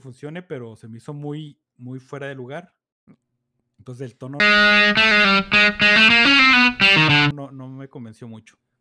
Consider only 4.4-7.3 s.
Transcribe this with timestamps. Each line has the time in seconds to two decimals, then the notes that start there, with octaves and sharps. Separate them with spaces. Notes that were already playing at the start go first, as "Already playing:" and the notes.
Already playing: G#3
4.97 A3
5.11 G#3
5.25 G3
5.53 G#3
5.81 G#3
5.96 A3
6.10 A#3
6.25 C#4
6.39 C4
6.53 B3
6.81 G3
6.96 D#3
7.09 D3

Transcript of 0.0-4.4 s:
funcione, pero se me hizo muy, muy fuera de lugar. Entonces el tono